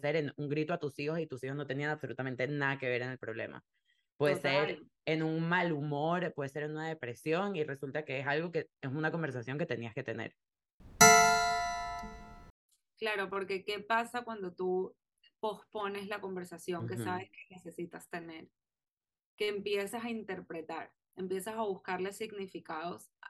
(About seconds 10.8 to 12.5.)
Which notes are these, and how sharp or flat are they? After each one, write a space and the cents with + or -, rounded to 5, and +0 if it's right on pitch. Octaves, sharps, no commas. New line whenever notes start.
A4 +0 F5 +0 B5 +5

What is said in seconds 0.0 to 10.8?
ser en un grito a tus hijos y tus hijos no tenían absolutamente nada que ver en el problema. Puede ser en un mal humor, puede ser en una depresión y resulta que es algo que es una conversación que tenías que tener.